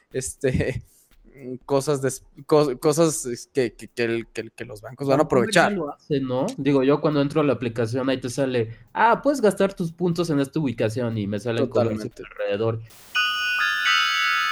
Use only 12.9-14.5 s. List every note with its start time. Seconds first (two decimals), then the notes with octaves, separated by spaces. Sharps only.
13.15 D#6 F#6 D#7 F#7
13.59 D#6 F6 G#6 A6
13.85 D#6 E6 G6 B6 C#7 F#7